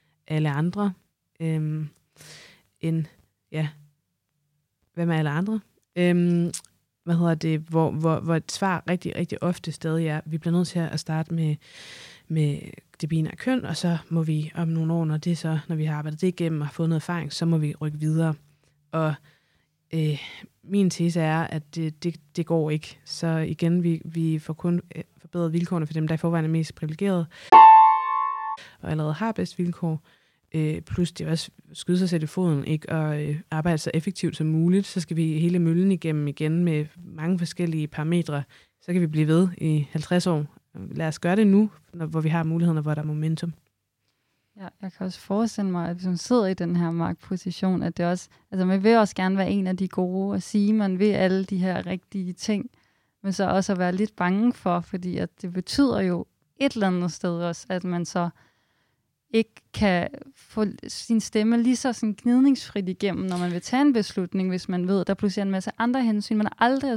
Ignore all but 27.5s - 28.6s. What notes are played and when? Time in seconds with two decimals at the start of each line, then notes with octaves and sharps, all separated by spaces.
27.52 A5 A#5 C6 C#6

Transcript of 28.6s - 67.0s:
og allerede har bedst vilkår. Øh, plus det er også skyde sig selv i foden, ikke? og øh, arbejde så effektivt som muligt. Så skal vi hele møllen igennem igen med mange forskellige parametre. Så kan vi blive ved i 50 år. Øh, lad os gøre det nu, når, hvor vi har muligheden, og hvor der er momentum. Ja, jeg kan også forestille mig, at hvis man sidder i den her magtposition, at det også, altså man vil også gerne være en af de gode og sige, at man vil alle de her rigtige ting, men så også at være lidt bange for, fordi at det betyder jo et eller andet sted også, at man så ikke kan få sin stemme lige så sådan gnidningsfrit igennem, når man vil tage en beslutning, hvis man ved, at der pludselig er en masse andre hensyn, man aldrig har